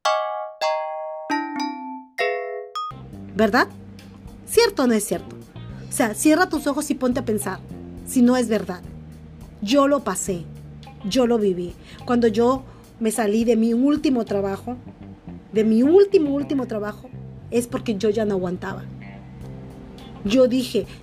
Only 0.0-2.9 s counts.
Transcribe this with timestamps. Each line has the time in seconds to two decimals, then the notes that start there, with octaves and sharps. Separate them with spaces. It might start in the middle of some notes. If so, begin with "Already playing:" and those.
0.05 D#5 F#5 G#5 C#6 D6 F6
0.61 D#5 G5 A#5 C#6
1.30 D4 E4 A5 A#6
1.56 C4 A5
2.18 G#4 B4 E5 F5 A#6 C7
2.75 D#6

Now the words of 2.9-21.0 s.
¿Verdad? ¿Cierto o no es cierto? O sea, cierra tus ojos y ponte a pensar si no es verdad. Yo lo pasé, yo lo viví. Cuando yo me salí de mi último trabajo, de mi último, último trabajo, es porque yo ya no aguantaba. Yo dije,